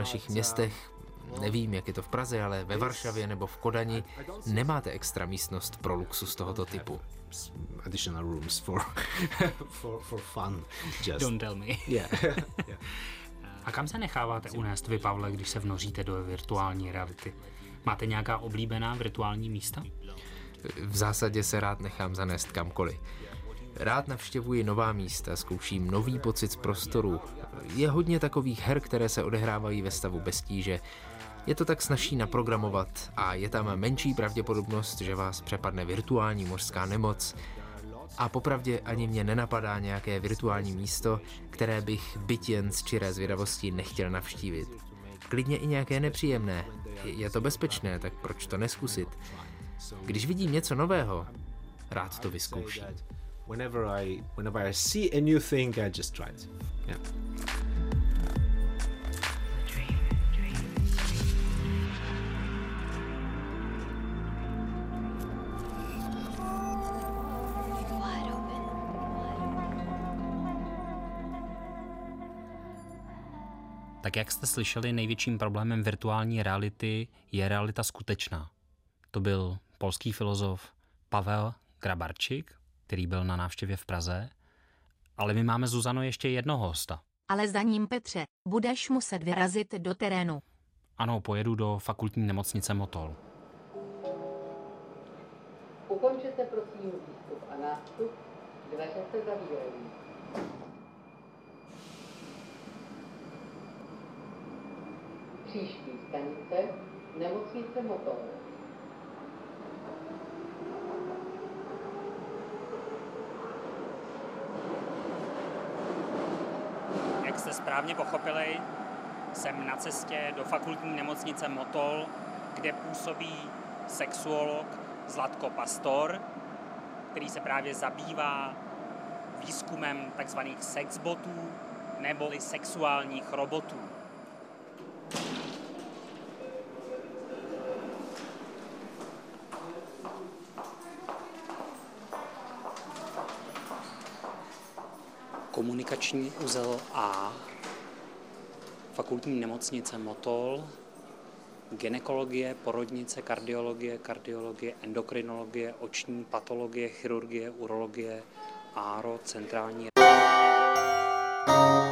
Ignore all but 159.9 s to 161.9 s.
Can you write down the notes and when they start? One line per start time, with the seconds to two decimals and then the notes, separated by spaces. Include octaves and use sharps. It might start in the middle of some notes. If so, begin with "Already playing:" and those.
159.97 E3 C4 G4 F#5 A#5
160.76 F5
161.47 C#3 D#4 A#5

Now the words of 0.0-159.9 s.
našich městech Nevím, jak je to v Praze, ale ve Varšavě nebo v Kodani nemáte extra místnost pro luxus tohoto typu. Additional rooms for, for, for fun. Just. Don't tell me. Yeah. yeah. A kam se necháváte unést vy, Pavle, když se vnoříte do virtuální reality? Máte nějaká oblíbená virtuální místa? V zásadě se rád nechám zanést kamkoliv. Rád navštěvuji nová místa, zkouším nový pocit z prostoru. Je hodně takových her, které se odehrávají ve stavu bez tíže. Je to tak snaží naprogramovat a je tam menší pravděpodobnost, že vás přepadne virtuální mořská nemoc. A popravdě ani mě nenapadá nějaké virtuální místo, které bych byt jen z čiré zvědavosti nechtěl navštívit. Klidně i nějaké nepříjemné. Je to bezpečné, tak proč to neskusit? Když vidím něco nového, rád to vyzkouším. Whenever I, whenever I see a new thing, I just try it. Yeah. Tak jak jste slyšeli, největším problémem virtuální reality je realita skutečná. To byl polský filozof Pavel Grabarčik, který byl na návštěvě v Praze. Ale my máme, Zuzano, ještě jednoho hosta. Ale za ním, Petře, budeš muset vyrazit do terénu. Ano, pojedu do fakultní nemocnice Motol. Ukončete prosím výstup a nástup, dveře se zavírají. Příští stanice, nemocnice Motol. Jak jste správně pochopili, jsem na cestě do fakultní nemocnice Motol, kde působí sexuolog Zlatko Pastor, který se právě zabývá výzkumem tzv. sexbotů neboli sexuálních robotů. Komunikační uzel A, fakultní nemocnice Motol, ginekologie, porodnice, kardiologie, kardiologie, endokrinologie, oční patologie, chirurgie, urologie, áro, centrální